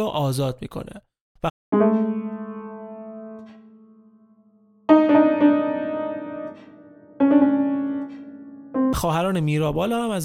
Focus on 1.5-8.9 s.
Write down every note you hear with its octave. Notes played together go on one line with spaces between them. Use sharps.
G#3
A3
D#4
D4
D#4
D4
C#4
D4
C#4
C4